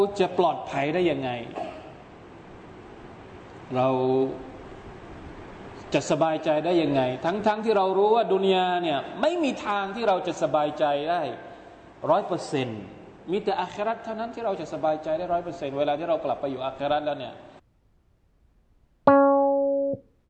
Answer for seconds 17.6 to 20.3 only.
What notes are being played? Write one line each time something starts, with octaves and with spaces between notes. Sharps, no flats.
C#4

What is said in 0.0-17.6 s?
จะปลอดภัยได้ยังไงเราจะสบายใจได้ยังไง ทั้งๆทที่เรารู้ว่าดุนยาเนี่ยไม่มีทางที่เราจะสบายใจได้ร้อยเปอร์เซ็นต์มีแต่อาคราตเท่านั้นที่เราจะสบายใจได้ร้อยเปอร์เซ็นต์เวลาที่เรากลับไปอยู่อาคราตแล้วเนี่ย